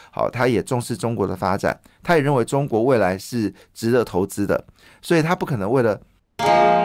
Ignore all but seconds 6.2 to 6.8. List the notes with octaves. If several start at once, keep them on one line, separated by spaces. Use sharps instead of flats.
F3 G#3 A#3